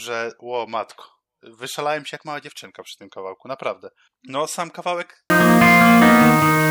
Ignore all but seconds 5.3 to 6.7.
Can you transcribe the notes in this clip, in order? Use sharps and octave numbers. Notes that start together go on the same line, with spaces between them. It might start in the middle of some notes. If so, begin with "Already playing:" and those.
Already playing: F3 D#4
A#3
F3 F4
A#3
B3 D#4
D#3
D#3